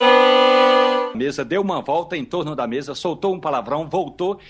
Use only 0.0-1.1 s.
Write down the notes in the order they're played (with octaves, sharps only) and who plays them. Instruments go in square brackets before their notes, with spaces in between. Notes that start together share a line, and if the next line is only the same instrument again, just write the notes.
[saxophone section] B3 C4 D4 B4